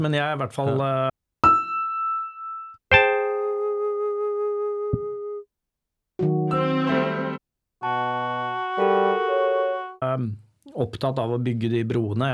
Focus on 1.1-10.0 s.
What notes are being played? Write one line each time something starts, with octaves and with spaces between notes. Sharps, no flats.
E6
G#4 C5 G5 A5
D#3 F#3 F#4
C4 E6
G3 A3 C5
B2 F#4 A5
G3 G4 A4 A#4
C#5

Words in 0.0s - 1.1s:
Men jeg er i hvert fall ja.